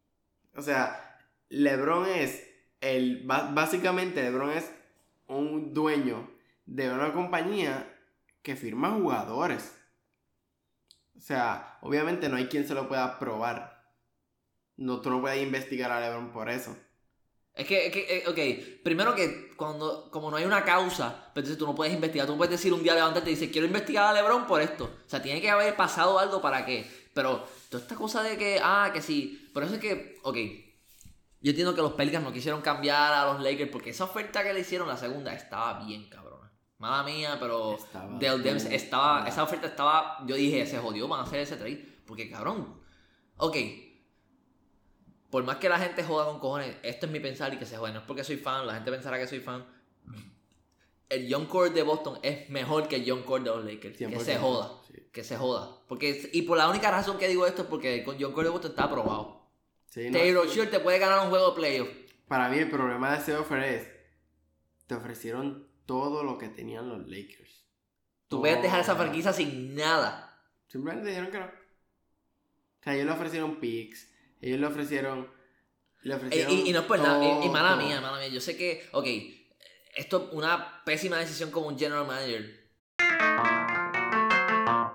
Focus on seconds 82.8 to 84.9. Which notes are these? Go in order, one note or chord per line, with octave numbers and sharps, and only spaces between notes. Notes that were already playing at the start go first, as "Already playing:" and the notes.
F4
E4
A3 D#4
A#2
E4
F3
F4
F3
A#2 F#4
A3
F#3 C5
A3
A#2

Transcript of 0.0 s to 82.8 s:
O sea, LeBron es el básicamente LeBron es un dueño de una compañía que firma jugadores. O sea, obviamente no hay quien se lo pueda probar. No, tú no puedes investigar a LeBron por eso. Es que, es que, eh, ok, primero que cuando, como no hay una causa, pues entonces tú no puedes investigar, tú no puedes decir un día levantarte y dices, quiero investigar a LeBron por esto. O sea, tiene que haber pasado algo para qué. Pero toda esta cosa de que, ah, que sí, por eso es que, ok, yo entiendo que los Pelicans no quisieron cambiar a los Lakers porque esa oferta que le hicieron la segunda estaba bien cabrona. Mala mía, pero Estaba Dale estaba, mala. esa oferta estaba, yo dije, se jodió, van a hacer ese trade. Porque cabrón, ok, por más que la gente joda con cojones, esto es mi pensar y que se joda. No es porque soy fan, la gente pensará que soy fan. El Young Core de Boston es mejor que el Young Core de los Lakers. Que 100%, se joda. sí. Que se joda. Porque, y por la única razón que digo esto es porque con Young Core de Boston está aprobado. Sí, no- Taylor Shield te puede ganar un juego de playoff. Para mí el problema de ese offer es te ofrecieron todo lo que tenían los Lakers. Tú puedes dejar esa franquicia sin nada. Simplemente dijeron que no. O sea, ellos le ofrecieron picks. Ellos le ofrecieron. Le Eh, ofrecieron. Y, y no es por nada. Y, y mala mía, mala mía. Yo sé que, ok, esto es una pésima decisión como un general manager.